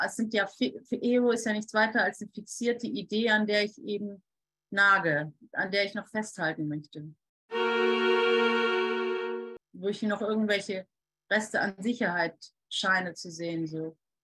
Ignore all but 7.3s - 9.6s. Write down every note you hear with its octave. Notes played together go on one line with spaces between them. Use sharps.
A#3 F#4 A4 A#4